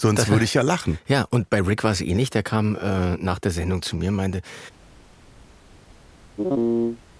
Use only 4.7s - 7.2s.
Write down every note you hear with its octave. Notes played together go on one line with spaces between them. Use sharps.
G#2
F#3
C#3
A#2